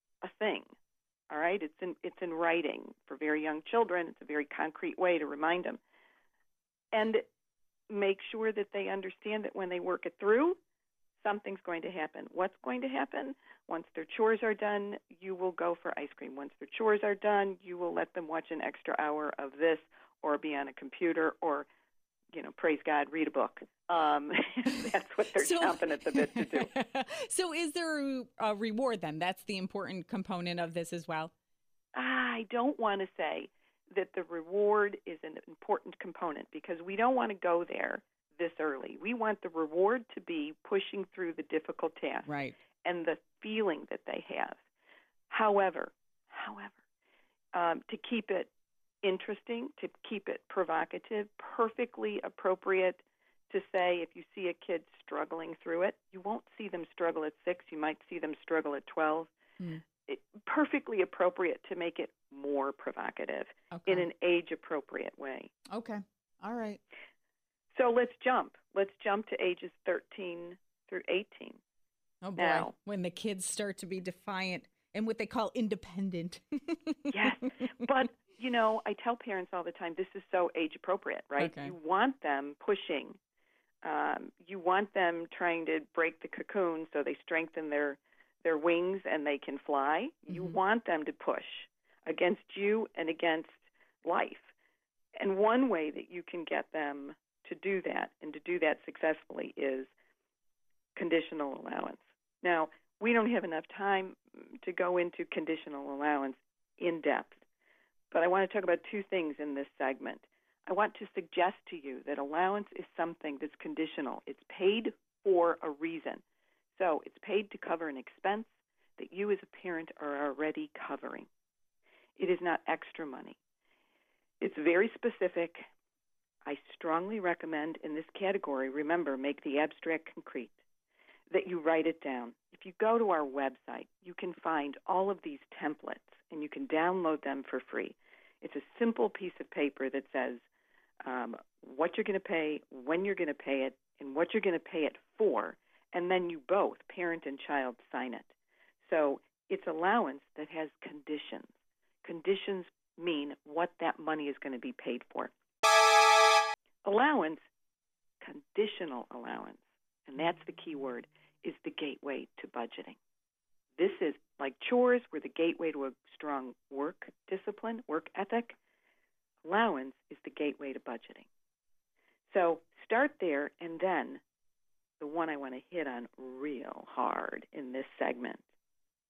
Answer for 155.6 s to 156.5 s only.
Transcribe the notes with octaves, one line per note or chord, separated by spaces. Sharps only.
A4 E5 G#5 D6 D#6